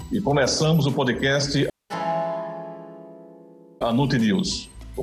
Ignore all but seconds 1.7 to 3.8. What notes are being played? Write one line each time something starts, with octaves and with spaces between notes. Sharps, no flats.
E3 F3 G#3 C#4 A4 B4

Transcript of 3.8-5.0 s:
Anut News, o